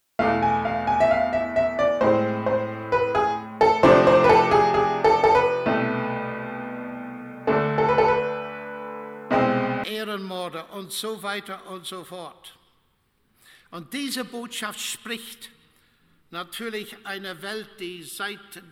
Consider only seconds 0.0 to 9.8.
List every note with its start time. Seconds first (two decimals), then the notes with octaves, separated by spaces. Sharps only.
0.19 E2 B2 A3 F5
0.42 G#5
0.65 F5
0.87 G#5
1.00 E5
1.11 F5
1.33 E5
1.56 E5
1.79 D5
2.01 A2 G#3 C4 C5
2.46 C5
2.92 B4
3.15 G#4
3.61 A4
3.83 C3 F3 A3 D4 C5
4.07 C5
4.24 B4
4.29 A4
4.51 G#4
4.74 G#4
5.04 A4
5.24 A4
5.35 B4
5.66 C2 B2 A3
7.47 D2 D3 A3 D4 A4
7.78 A4
7.89 B4
7.98 A4
8.08 B4
9.31 C2 B2 G#3 C4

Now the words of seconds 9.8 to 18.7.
Ehrenmorde und so weiter und so fort. Und diese Botschaft spricht natürlich einer Welt, die seit